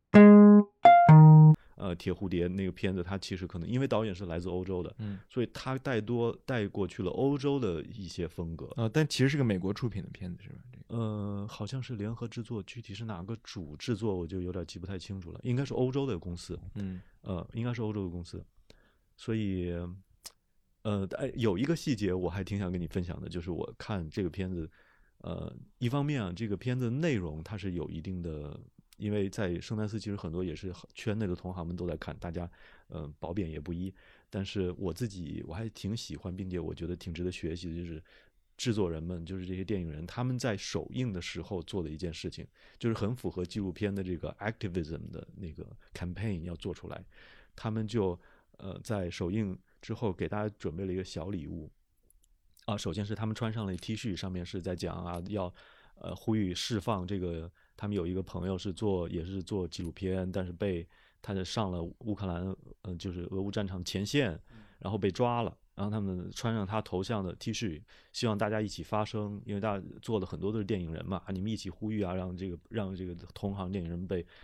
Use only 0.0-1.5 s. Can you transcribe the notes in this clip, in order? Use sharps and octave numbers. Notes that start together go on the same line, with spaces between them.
G#3
F5
D#3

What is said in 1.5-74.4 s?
呃铁蝴蝶那个片子，它其实可能因为导演是来自欧洲的，嗯所以他带多带过去了欧洲的一些风格。啊？但其实是个美国出品的片子是吧？这个呃，好像是联合制作，具体是哪个主制作我就有点记不太清楚了，应该是欧洲的公司，嗯呃，应该是欧洲的公司。所以，呃，哎，有一个细节我还挺想跟你分享的，就是我看这个片子，呃，一方面啊，这个片子内容它是有一定的，因为在圣丹斯其实很多也是圈内的同行们都在看，大家呃褒贬也不一。但是我自己我还挺喜欢，并且我觉得挺值得学习的，就是制作人们，就是这些电影人，他们在首映的时候做的一件事情，就是很符合纪录片的这个 activism 的那个 campaign 要做出来。他们就呃在首映之后给大家准备了一个小礼物 啊，首先是他们穿上了 T 恤，上面是在讲啊要 呃呼吁释放这个，他们有一个朋友是做也是做纪录片，但是被他就上了乌克兰呃就是俄乌战场前线，然后被抓了。然后他们穿上他头像的 T 恤，希望大家一起发声，因为大家做的很多都是电影人嘛，啊，你们一起呼吁啊，让这个让这个同行电影人被